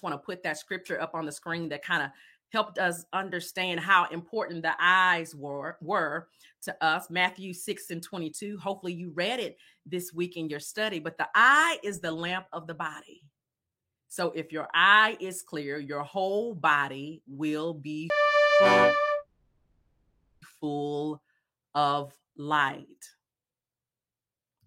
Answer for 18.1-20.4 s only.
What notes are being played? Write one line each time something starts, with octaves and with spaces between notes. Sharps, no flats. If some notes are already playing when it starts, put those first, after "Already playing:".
Already playing: D5
B2 G3 B3 D4